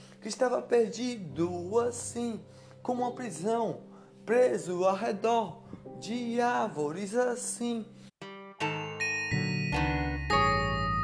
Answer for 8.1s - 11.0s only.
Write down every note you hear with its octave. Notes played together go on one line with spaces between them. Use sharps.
G3
G#2 D#3 A4 F7
A#6 D#7
A#2 D3 F#3 B6
C#2 D#3 B3 D4
A1 G2 G#4 C#5 D#6 A#6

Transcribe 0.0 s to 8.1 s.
que estava perdido assim, como uma prisão preso ao redor de árvores assim.